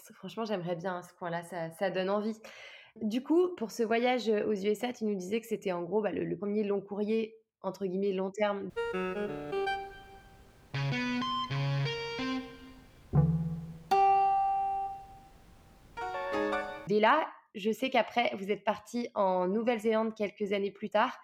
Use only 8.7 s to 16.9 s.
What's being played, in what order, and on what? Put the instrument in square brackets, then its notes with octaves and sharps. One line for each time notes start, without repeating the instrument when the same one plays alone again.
[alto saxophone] A#4
F#3
G#3
D3
G4
G5
[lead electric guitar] C#3
B3
C6
C#3
A#4
C4
[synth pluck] D#2 D3 E3
[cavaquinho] G4
[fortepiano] F#4 A#4
[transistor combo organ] C#5 A5
[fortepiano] G#3 D#4 G#4
D5 F#5 D6